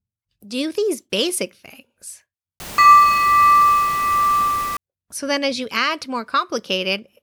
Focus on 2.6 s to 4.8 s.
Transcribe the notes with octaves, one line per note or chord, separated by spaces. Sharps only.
D6 B6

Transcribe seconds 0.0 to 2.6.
Do these basic things.